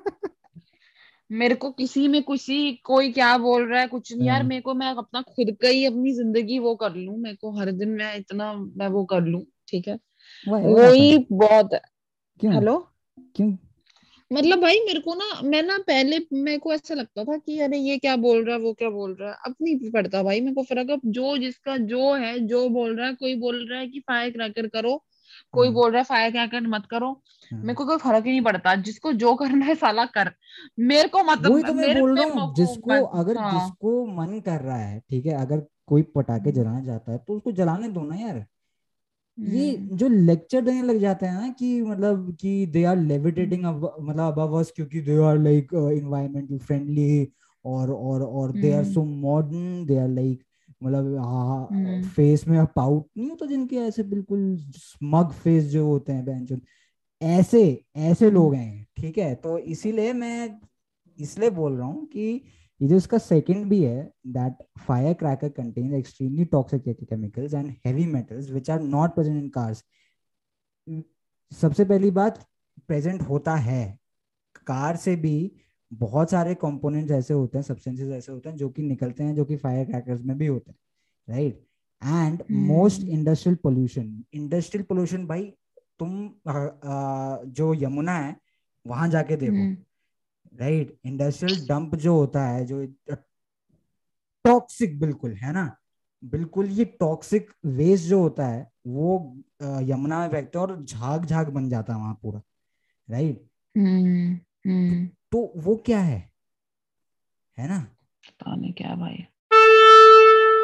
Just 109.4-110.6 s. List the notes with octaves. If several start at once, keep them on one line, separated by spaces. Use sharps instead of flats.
A4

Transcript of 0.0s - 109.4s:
मेरे को किसी में किसी कोई क्या बोल रहा है कुछ नहीं यार हाँ। मेरे को मैं अपना खुद का ही अपनी ज़िंदगी वो कर लू मेरे को हर दिन मैं इतना मैं वो कर लूँ ठीक है? वो? ही बहुत है। क्यों? हेलो? क्यों? मतलब भाई मेरे को ना मैं ना पहले मेरे को ऐसा लगता था कि अरे ये क्या बोल रहा है वो क्या बोल रहा है अब नहीं पड़ता भाई मेरे को फ़र्क अब जो जिसका जो है जो बोल रहा है कोई बोल रहा है कि फायर क्रैकर करो कोई हाँ, बोल रहा है फायर क्रैकर मत करो। मेरे को कोई फ़र्क ही नहीं पड़ता। जिसको जो करना है साला कर। मेरे को मतलब वही तो मैं मेरे बोल रहा हूँ जिसको अगर हाँ। जिसको मन कर रहा है ठीक है अगर कोई पटाखे हम्म। जलाना चाहता है तो उसको जलाने दो ना यार। ये हम्म, जो लेक्चर देने लग जाते हैं ना कि मतलब कि दे आर लेविटेटिंग मतलब अबव अस क्योंकि they are like environmental friendly और और और they are hmm. So modern they are like मतलब हम्म। फेस में पाउट नहीं होता जिनके ऐसे बिल्कुल स्मग फेस जो होते हैं बेंचन ऐसे ऐसे लोग हैं ठीक है? तो इसीलिए मैं इसलिए बोल रहा हूँ कि ये जो इसका सेकंड भी है that fire cracker contain extremely toxic chemicals and heavy metals which are not present in cars सबसे पहली बात प्रेजेंट होता है। कार से भी बहुत सारे कंपोनेंट्स ऐसे होते हैं सब्सटेंसेस ऐसे होते हैं जो कि निकलते हैं जो कि फायर क्रैकर्स में भी होते हैं right and most. Industrial pollution industrial pollution भाई तुम अ, अ, जो यमुना है वहाँ जाके देखो राइट इंडस्ट्रियल डंप जो होता है जो टॉक्सिक बिल्कुल है ना? बिल्कुल ये टॉक्सिक वेस्ट जो होता है वो यमुना में फेंकते हैं और झाग झाग बन जाता है वहाँ पूरा राइट हम्म, हम्म। तो वो क्या है? है ना? पता नहीं क्या भाई।